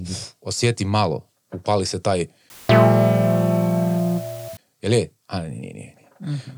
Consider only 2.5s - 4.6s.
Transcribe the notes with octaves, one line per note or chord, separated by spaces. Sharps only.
A#2 F3 G3 A3 E5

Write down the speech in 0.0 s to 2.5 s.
osjeti malo, upali se taj,